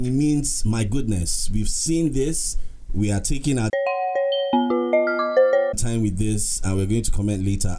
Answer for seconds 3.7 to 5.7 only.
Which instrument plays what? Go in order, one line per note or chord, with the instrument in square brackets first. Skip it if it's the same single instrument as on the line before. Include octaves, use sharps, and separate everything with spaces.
[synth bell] C#5
F#5
C#5
G7
B3
F4
D#5
F6
D6
C5
C#5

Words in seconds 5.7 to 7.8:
time with this, and we're going to comment later.